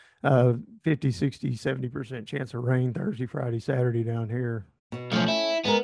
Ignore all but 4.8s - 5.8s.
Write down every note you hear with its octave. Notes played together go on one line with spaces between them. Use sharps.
B2 B3
B1 F3 A3 C#4
E4
G#3 B3 A#4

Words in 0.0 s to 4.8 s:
Uh, 50, 60, 70% chance of rain Thursday, Friday, Saturday down here.